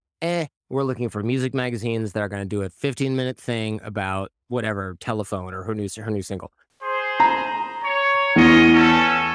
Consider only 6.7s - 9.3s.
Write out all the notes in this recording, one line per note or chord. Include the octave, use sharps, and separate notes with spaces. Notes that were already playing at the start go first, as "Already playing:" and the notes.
G#4 C5
A#5
C#5
E2 F4 C#5 D#5
A3 C#4 A4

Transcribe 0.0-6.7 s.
"Eh, we're looking for music magazines that are going to do a 15 minute thing about whatever telephone or her new her new single."